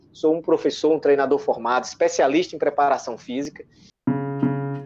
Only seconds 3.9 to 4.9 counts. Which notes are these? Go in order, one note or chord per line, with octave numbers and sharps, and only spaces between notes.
C#3
C#3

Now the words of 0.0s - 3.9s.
Sou um professor, um treinador formado, especialista em preparação física,